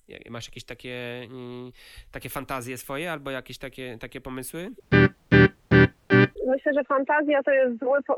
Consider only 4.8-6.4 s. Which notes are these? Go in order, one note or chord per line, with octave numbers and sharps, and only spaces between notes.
E2 B2 G3 D4 G4
E2 B2 G3 D4 G4
E2 B2 G3 D4 G4
B2 G3 D4 G4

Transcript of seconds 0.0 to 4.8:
Masz jakieś takie, mm, takie fantazje swoje albo jakieś takie, takie pomysły?